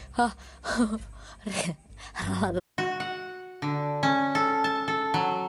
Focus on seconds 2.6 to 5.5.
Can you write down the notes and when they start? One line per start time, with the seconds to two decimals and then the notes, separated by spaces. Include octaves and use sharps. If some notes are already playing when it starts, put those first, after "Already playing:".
2.78 F#4
3.00 F#5
3.62 D3
4.03 C#4
4.35 A4
4.64 A5
4.88 A4
5.14 F#3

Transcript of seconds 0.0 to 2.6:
Hah.